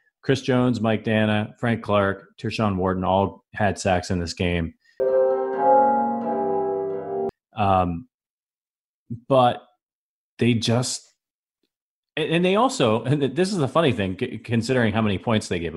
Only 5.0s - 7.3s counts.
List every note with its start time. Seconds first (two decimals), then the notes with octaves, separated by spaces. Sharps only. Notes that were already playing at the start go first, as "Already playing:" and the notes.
Already playing: C3 G3 G4 A#4 C5
5.08 C4
5.30 C4
5.53 A#2 C#3 F3 G#3 C#4
6.21 G2 E3 G3 E4
6.90 A#2 G3